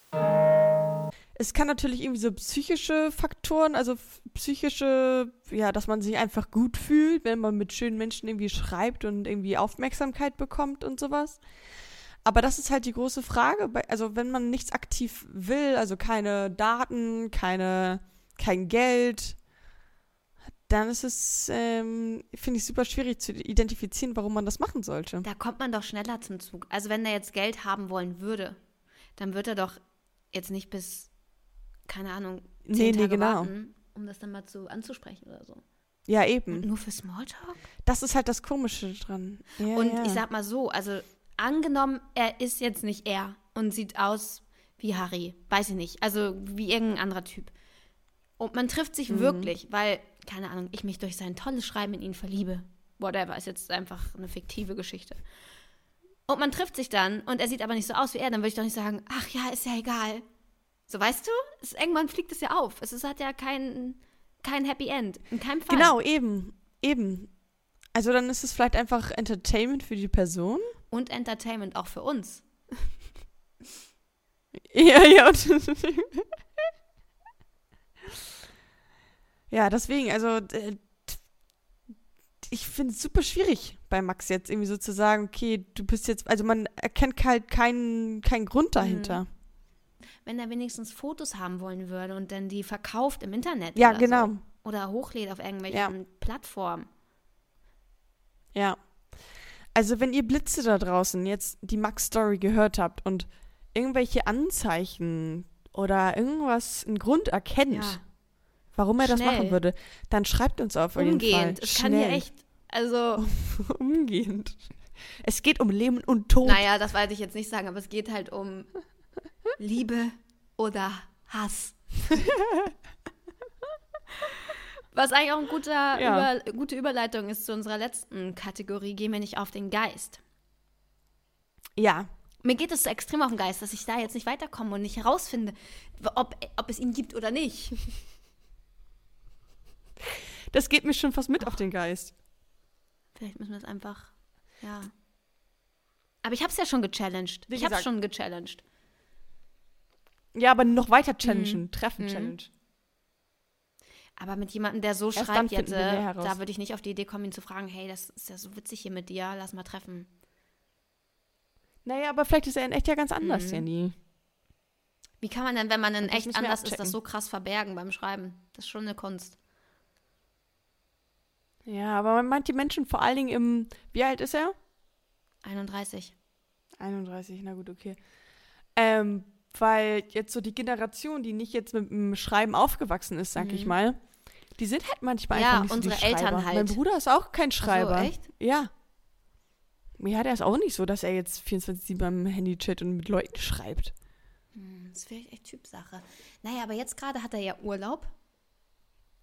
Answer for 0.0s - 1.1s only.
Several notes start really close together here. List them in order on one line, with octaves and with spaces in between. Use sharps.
D#3 A4 C#4 G#3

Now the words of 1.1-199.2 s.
es kann natürlich irgendwie so psychische Faktoren, also psychische, ja, dass man sich einfach gut fühlt, wenn man mit schönen Menschen irgendwie schreibt und irgendwie Aufmerksamkeit bekommt und sowas. Aber das ist halt die große Frage. Also wenn man nichts aktiv will, also keine Daten, keine, kein Geld, dann ist es, ähm, finde ich, super schwierig zu identifizieren, warum man das machen sollte. Da kommt man doch schneller zum Zug. Also wenn er jetzt Geld haben wollen würde, dann wird er doch jetzt nicht bis, keine Ahnung, zehn Nee, nee, Tage genau. warten, um das dann mal zu, anzusprechen oder so. Ja, eben. Und nur für Smalltalk? Das ist halt das Komische dran. Ja, Und ja. ich sag mal so, also angenommen, er ist jetzt nicht er und sieht aus wie Harry, weiß ich nicht, also wie irgendein anderer Typ. Und man trifft sich Mhm. wirklich, weil, keine Ahnung, ich mich durch sein tolles Schreiben in ihn verliebe. Whatever, ist jetzt einfach eine fiktive Geschichte. Und man trifft sich dann und er sieht aber nicht so aus wie er, dann würde ich doch nicht sagen, ach ja, ist ja egal. So, weißt du? Es, irgendwann fliegt es ja auf. Es ist, hat ja kein, kein Happy End. In keinem Fall. Genau, eben. Eben. Also dann ist es vielleicht einfach Entertainment für die Person. Und Entertainment auch für uns. Ja, ja. ja, deswegen, also ich finde es super schwierig bei Max jetzt irgendwie so zu sagen, okay, du bist jetzt, also man erkennt halt keinen keinen Grund dahinter. Wenn er wenigstens Fotos haben wollen würde und dann die verkauft im Internet. Ja, oder genau. So. Oder hochlädt auf irgendwelchen Ja. Plattformen. Ja. Also wenn ihr Blitze da draußen jetzt die Max-Story gehört habt und irgendwelche Anzeichen oder irgendwas, einen Grund erkennt, Ja. warum er das Schnell. machen würde, dann schreibt uns auf jeden Fall. Umgehend. Es kann hier echt, also, Umgehend. Es geht um Leben und Tod. naja, das wollte ich jetzt nicht sagen, aber es geht halt um Liebe oder Hass. Was eigentlich auch eine guter, Ja. über, gute Überleitung ist zu unserer letzten Kategorie, gehen wir nicht auf den Geist. Ja. Mir geht es so extrem auf den Geist, dass ich da jetzt nicht weiterkomme und nicht herausfinde, ob, ob es ihn gibt oder nicht. Das geht mir schon fast mit auf den Geist. Vielleicht müssen wir es einfach, ja. Aber ich habe es ja schon gechallenged. Wie ich habe es schon gechallenged. Ja, aber noch weiter challengen. Treffen Mhm. Challenge. Aber mit jemandem, der so dann schreibt jetzt, äh, da würde ich nicht auf die Idee kommen, ihn zu fragen, hey, das ist ja so witzig hier mit dir, lass mal treffen. Naja, aber vielleicht ist er in echt ja ganz anders, Mhm. Jenny. Wie kann man denn, wenn man in echt anders ist, abchecken. das so krass verbergen beim Schreiben? Das ist schon eine Kunst. Ja, aber man meint die Menschen vor allen Dingen im. Wie alt ist er? 31. 31, na gut, okay. Ähm, weil jetzt so die Generation, die nicht jetzt mit dem Schreiben aufgewachsen ist, sag ich Mhm. mal, die sind halt manchmal Ja, einfach nicht so unsere die Schreiber. Eltern halt. Mein Bruder ist auch kein Schreiber. Ach so, echt? Ja. Ja, der ist auch nicht so, dass er jetzt 24-7 beim Handy chat und mit Leuten schreibt. Hm, Das ist vielleicht echt Typsache. Naja, aber jetzt gerade hat er ja Urlaub.